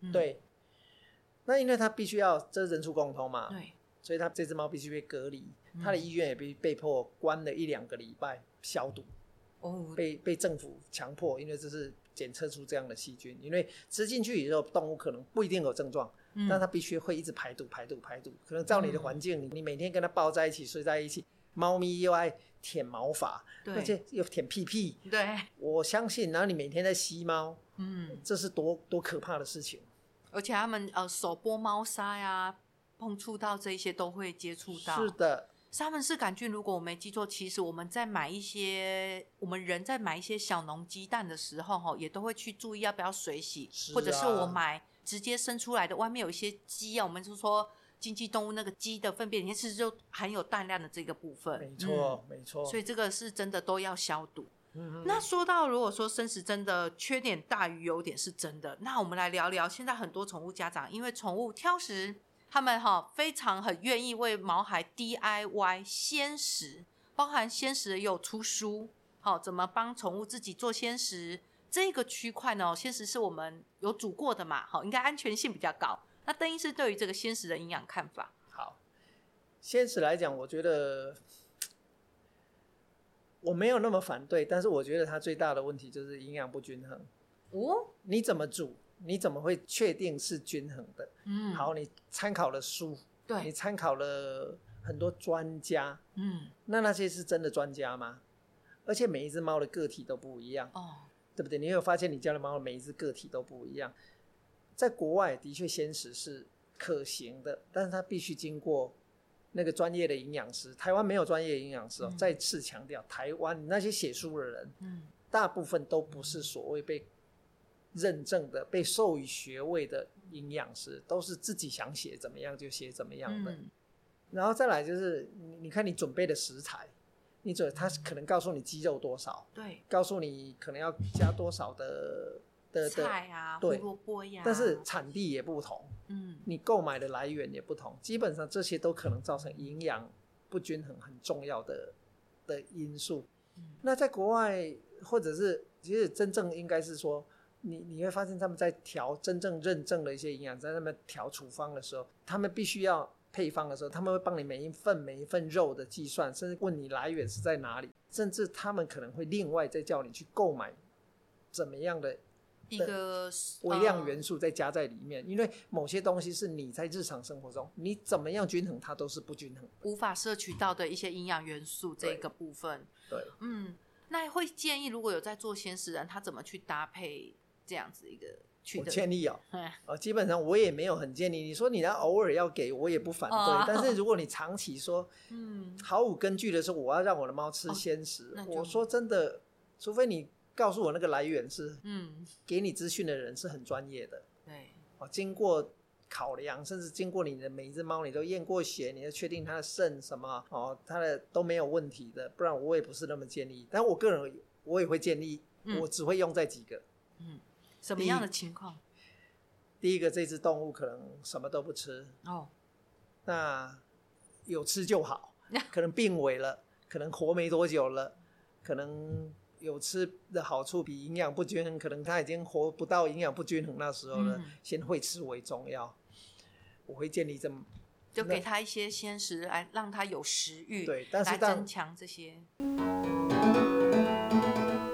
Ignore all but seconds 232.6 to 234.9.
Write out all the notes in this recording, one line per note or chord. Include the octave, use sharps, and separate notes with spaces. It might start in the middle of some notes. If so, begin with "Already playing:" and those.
Already playing: C#4
F#2
E3
C#3 G3
A3
F#3 B3
F#3
A3
A2
A2 A3
B3
A2 A3
B3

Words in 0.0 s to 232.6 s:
嗯、对。那因为它必须要这是人畜共通嘛，对，所以它这只猫必须被隔离，它的医院也被被迫关了一两个礼拜消毒。哦，被被政府强迫，因为这是检测出这样的细菌。因为吃进去以后，动物可能不一定有症状，嗯、但它必须会一直排毒、排毒、排毒。可能照你的环境，嗯、你每天跟它抱在一起、睡在一起，猫咪又爱舔毛发，而且又舔屁屁。对，我相信，然后你每天在吸猫，嗯，这是多多可怕的事情。而且他们呃手拨猫砂呀，碰触到这些都会接触到。是的。沙门氏杆菌，如果我没记错，其实我们在买一些我们人在买一些小农鸡蛋的时候，哈，也都会去注意要不要水洗，啊、或者是我买直接生出来的，外面有一些鸡啊，我们就说经济动物那个鸡的粪便里面其实就含有大量的这个部分。没错，嗯、没错。所以这个是真的都要消毒。那说到如果说生食真的缺点大于优点是真的，那我们来聊聊现在很多宠物家长因为宠物挑食。他们哈非常很愿意为毛孩 DIY 鲜食，包含鲜食有出书，好怎么帮宠物自己做鲜食。这个区块呢，鲜食是我们有煮过的嘛，好应该安全性比较高。那邓医师对于这个鲜食的营养看法？好，鲜食来讲，我觉得我没有那么反对，但是我觉得它最大的问题就是营养不均衡。哦，你怎么煮？你怎么会确定是均衡的？嗯，好，你参考了书，对，你参考了很多专家，嗯，那那些是真的专家吗？而且每一只猫的个体都不一样，哦，对不对？你有发现你家的猫每一只个体都不一样？在国外的确鲜食是可行的，但是它必须经过那个专业的营养师。台湾没有专业营养师哦。嗯、再次强调，台湾那些写书的人，嗯，大部分都不是所谓被认证的、被授予学位的营养师，都是自己想写怎么样就写怎么样的。嗯、然后再来就是，你看你准备的食材，你准他可能告诉你鸡肉多少，对，告诉你可能要加多少的。的菜啊，胡萝卜呀，但是产地也不同，嗯，你购买的来源也不同，基本上这些都可能造成营养不均衡很重要的的因素。嗯，那在国外，或者是其实真正应该是说，你你会发现他们在调真正认证的一些营养，在他们调处方的时候，他们必须要配方的时候，他们会帮你每一份每一份肉的计算，甚至问你来源是在哪里，甚至他们可能会另外再叫你去购买怎么样的。一个微量元素再加在里面，嗯、因为某些东西是你在日常生活中你怎么样均衡，它都是不均衡，无法摄取到的一些营养元素这个部分。对，对嗯，那会建议如果有在做鲜食人，他怎么去搭配这样子一个取？我建议哦，哦， 基本上我也没有很建议。你说你要偶尔要给我也不反对，哦、但是如果你长期说，嗯，毫无根据的说我要让我的猫吃鲜食，哦、我说真的，除非你。告诉我那个来源是，嗯，给你资讯的人是很专业的，对，哦，经过考量，甚至经过你的每一只猫，你都验过血，你要确定它的肾什么，哦，它的都没有问题的，不然我也不是那么建议。但我个人我也会建议，嗯、我只会用这几个，嗯，什么样的情况？第一个，这只动物可能什么都不吃，哦，那有吃就好，可能病危了，可能活没多久了，可能。有吃的好处比营养不均衡，可能它已经活不到营养不均衡那时候了。嗯、先会吃为重要。我会建立这么，就给他一些鲜食来让他有食欲，对，但是来增强这些。